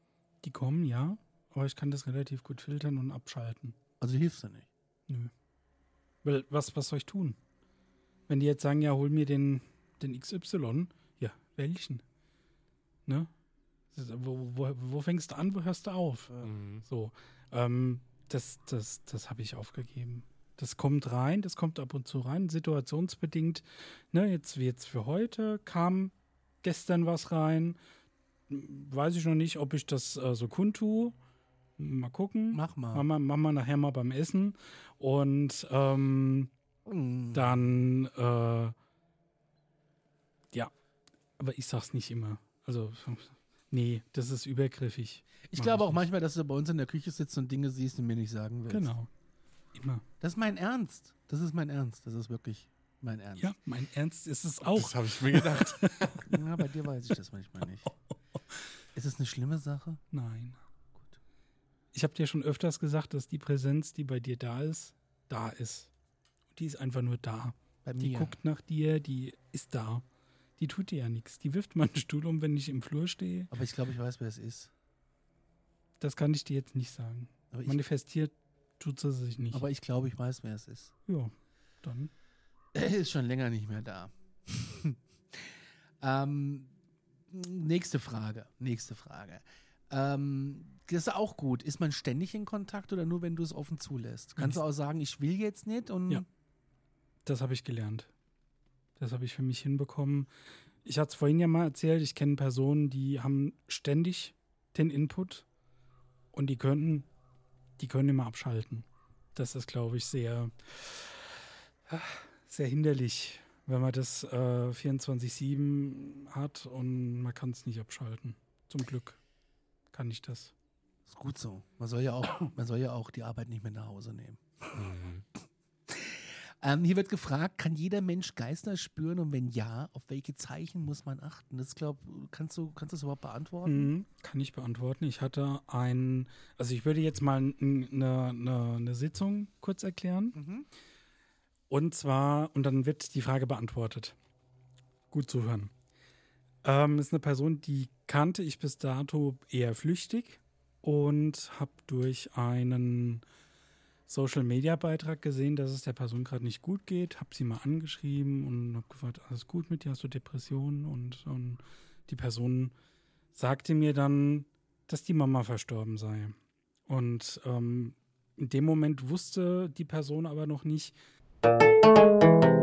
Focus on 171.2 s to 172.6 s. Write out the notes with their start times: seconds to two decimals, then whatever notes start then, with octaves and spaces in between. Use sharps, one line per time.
171.43 A#2
171.60 A4
171.83 A3
171.96 G#3
172.21 E3
172.42 C3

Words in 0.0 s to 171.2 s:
Die kommen, ja, aber ich kann das relativ gut filtern und abschalten. Also hilfst du nicht. Nö. Weil, was, was soll ich tun? Wenn die jetzt sagen, ja, hol mir den, den XY, ja, welchen? Ne? Wo, wo, wo fängst du an, wo hörst du auf? So. Ähm, das das, das habe ich aufgegeben. Das kommt rein, das kommt ab und zu rein, situationsbedingt. Ne, jetzt, jetzt für heute kam gestern was rein. Weiß ich noch nicht, ob ich das äh, so kundtue. Mal gucken. Mach mal. Machen wir, machen wir nachher mal beim Essen. Und ähm, Mm. dann, äh, ja, aber ich sag's nicht immer. Also, nee, das ist übergriffig. Ich Mach glaube auch nicht. manchmal, dass du bei uns in der Küche sitzt und Dinge siehst, die mir nicht sagen willst. Genau. Immer. Das ist mein Ernst. Das ist mein Ernst. Das ist wirklich mein Ernst. Ja, mein Ernst ist es auch. Das habe ich mir gedacht. Ja, bei dir weiß ich das manchmal nicht. Ist es eine schlimme Sache? Nein. Ich habe dir schon öfters gesagt, dass die Präsenz, die bei dir da ist, da ist. Und die ist einfach nur da. Bei Die mir. guckt nach dir, die ist da. Die tut dir ja nichts. Die wirft meinen Stuhl um, wenn ich im Flur stehe. Aber ich glaube, ich weiß, wer es ist. Das kann ich dir jetzt nicht sagen. Aber Manifestiert tut sie sich nicht. aber ich glaube, ich weiß, wer es ist. ja, dann. Er ist schon länger nicht mehr da. ähm, nächste Frage. Nächste Frage. Ähm, das ist auch gut. Ist man ständig in Kontakt oder nur, wenn du es offen zulässt? Kannst du auch sagen, ich will jetzt nicht und Ja. Das habe ich gelernt. Das habe ich für mich hinbekommen. Ich hatte es vorhin ja mal erzählt, ich kenne Personen, die haben ständig den Input und die können, die können immer abschalten. Das ist, glaube ich, sehr, sehr hinderlich, wenn man das äh, 24-7 hat und man kann es nicht abschalten. Zum Glück kann ich das. ist gut so. Man soll ja auch, man soll ja auch die Arbeit nicht mit nach Hause nehmen. Ähm, hier wird gefragt, kann jeder Mensch Geister spüren und wenn ja, auf welche Zeichen muss man achten? Das glaube, kannst du, kannst du das überhaupt beantworten? Mhm, kann ich beantworten. Ich hatte ein, also ich würde jetzt mal eine, eine, eine Sitzung kurz erklären. Und zwar, und dann wird die Frage beantwortet. Gut zuhören. Ähm, ist eine Person, die kannte ich bis dato eher flüchtig und habe durch einen Social Media Beitrag gesehen, dass es der Person gerade nicht gut geht, habe sie mal angeschrieben und habe gefragt, alles gut mit dir, hast du Depressionen? Und, und die Person sagte mir dann, dass die Mama verstorben sei. Und ähm, in dem Moment wusste die Person aber noch nicht,